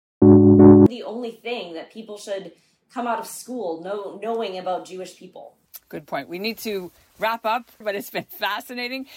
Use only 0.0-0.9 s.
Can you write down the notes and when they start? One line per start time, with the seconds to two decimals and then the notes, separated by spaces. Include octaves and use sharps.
0.22 G#2 G#3 D4 F#4
0.58 G#2 G#3 D4 F#4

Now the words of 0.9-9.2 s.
the only thing that people should come out of school know, knowing about Jewish people. Good point. We need to wrap up, but it's been fascinating.